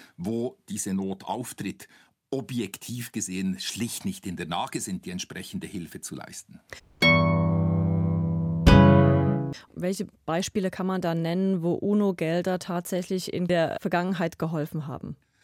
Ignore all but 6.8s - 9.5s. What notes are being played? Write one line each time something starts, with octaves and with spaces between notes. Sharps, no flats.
E2 G2 C#6
F#2 C#3 E3 G3 C#4 B4